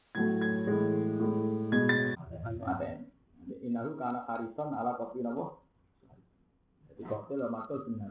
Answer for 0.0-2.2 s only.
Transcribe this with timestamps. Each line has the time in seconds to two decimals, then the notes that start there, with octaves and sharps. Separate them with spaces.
0.15 A2 F#3 A3 G#6
0.41 G#6
0.67 A2 E3 G#3
1.20 A2 G#3
1.72 B2 G#3 G#6
1.89 A6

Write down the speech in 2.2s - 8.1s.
Mate. Innahu kana harison ala kopi napa? Jadi kopi lah makul benar.